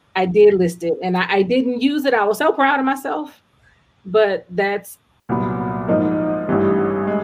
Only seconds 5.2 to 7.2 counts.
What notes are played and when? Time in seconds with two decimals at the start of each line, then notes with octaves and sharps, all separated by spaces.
5.29 C2 A#2 F#3 B3
5.88 G#2 F3 A#3 D#4
6.48 A1 G2 E3 G3
7.07 G#3